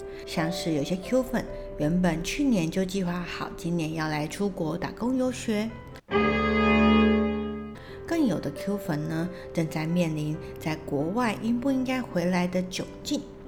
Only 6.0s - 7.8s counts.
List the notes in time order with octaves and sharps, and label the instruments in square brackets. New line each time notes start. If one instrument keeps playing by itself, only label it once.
[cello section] D2 G#4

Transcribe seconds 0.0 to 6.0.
像是有些 Q 粉 原本去年就计划好今年要来出国打工游学，